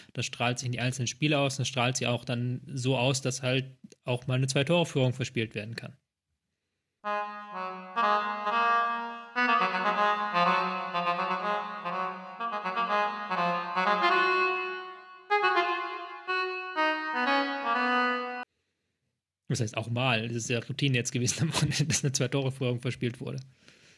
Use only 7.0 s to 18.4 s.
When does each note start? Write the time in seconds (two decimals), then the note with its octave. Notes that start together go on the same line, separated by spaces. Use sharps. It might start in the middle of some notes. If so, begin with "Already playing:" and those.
7.05 G#3
7.54 F#3
7.97 A#3
8.02 G#3
8.46 G#3
8.51 A#3
9.37 B3
9.48 A#3
9.60 F#3
9.73 F#3
9.84 G#3
9.97 G#3
10.34 F3
10.45 F#3
10.94 F3
11.06 F3
11.18 F#3
11.30 F#3
11.42 G#3
11.85 F3
11.91 F#3
12.40 A#3
12.52 G#3
12.64 F#3
12.76 A#3
12.89 G#3
13.30 F#3
13.36 F3
13.76 F#3
13.86 G#3
14.02 F4
14.10 F#4
15.31 G#4
15.43 F#4
15.56 F4
16.28 F#4
16.76 D#4
17.15 B3
17.26 C#4
17.64 A#3
17.74 B3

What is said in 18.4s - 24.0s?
Das heißt auch mal, das ist ja Routine jetzt gewesen am Wochenende, dass eine Zwei-Tore-Führung verspielt wurde.